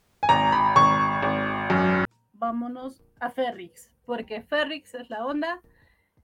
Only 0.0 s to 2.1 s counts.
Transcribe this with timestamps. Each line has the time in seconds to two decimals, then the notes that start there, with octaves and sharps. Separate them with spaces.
0.23 G#5
0.29 G#1 A#5
0.52 B5
0.76 G#1 C#6
1.23 G#1
1.70 F#2